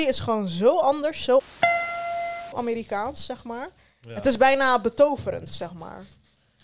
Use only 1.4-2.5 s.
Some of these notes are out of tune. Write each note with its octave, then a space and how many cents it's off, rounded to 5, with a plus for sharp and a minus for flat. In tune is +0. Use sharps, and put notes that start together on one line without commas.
F5 -30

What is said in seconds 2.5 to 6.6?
Amerikaans, zeg maar. ja. Het is bijna betoverend, zeg maar.